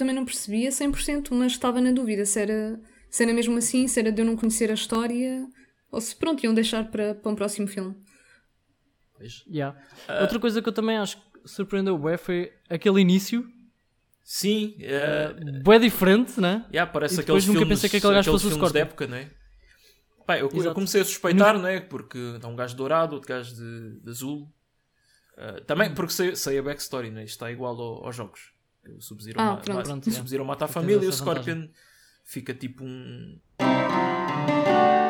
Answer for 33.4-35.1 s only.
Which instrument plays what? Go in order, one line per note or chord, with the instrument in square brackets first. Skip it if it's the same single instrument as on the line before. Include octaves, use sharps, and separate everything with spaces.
[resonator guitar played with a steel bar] G3 C4 D#4 E4
F3 F#3
D3
D4
G3 A3 F#4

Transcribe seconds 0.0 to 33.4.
também não percebia 100%, mas estava na dúvida se era, se era mesmo assim, se era de eu não conhecer a história, ou se pronto, iam deixar para, para um próximo filme. Pois. Yeah. Ah. Outra coisa que eu também acho que surpreendeu o foi aquele início, Sim, eh, bué diferente, né? Yeah, parece E aqueles nunca filmes, pensei que aquele gajo aqueles fosse o filmes da Scorpion. época, não é? Pá, eu, eu comecei a suspeitar, não é? Porque há um gajo dourado, outro gajo de, de azul. Ah, também porque sei, sei a backstory, não é? Isto está igual ao- aos jogos. O Sub-Zero Ah, ma- pronto. Pronto, yeah. Sub-Zero mata a família e o essa vantagem. Fica tipo um,